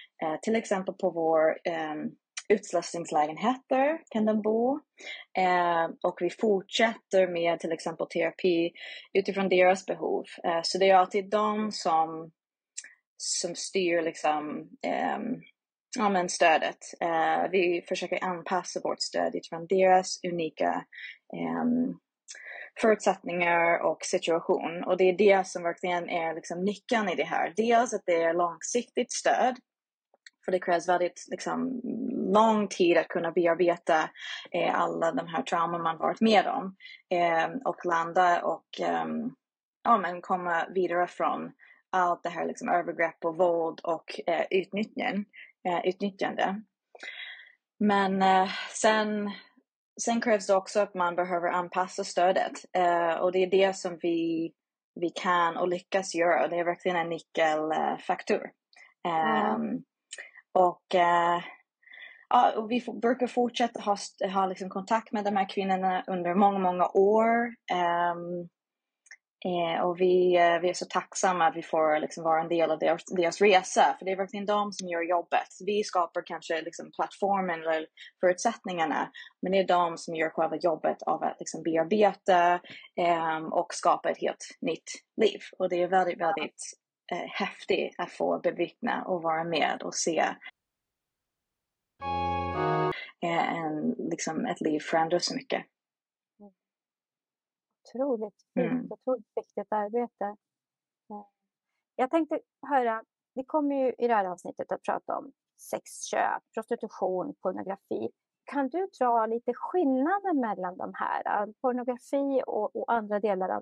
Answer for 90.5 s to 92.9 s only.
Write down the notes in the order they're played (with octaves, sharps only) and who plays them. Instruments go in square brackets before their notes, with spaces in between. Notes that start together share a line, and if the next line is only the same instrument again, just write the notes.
[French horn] F2 [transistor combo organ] C#5 [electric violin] G#5
[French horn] D#3 [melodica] A#3 G#4 [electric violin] F#4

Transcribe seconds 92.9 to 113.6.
eh, en, liksom ett liv förändras så mycket. Otroligt fint, mm. otroligt viktigt arbete. Jag tänkte höra, vi kommer ju i det här avsnittet att prata om sexköp, prostitution, pornografi. Kan du dra lite skillnader mellan de här, äh, pornografi och, och andra delar av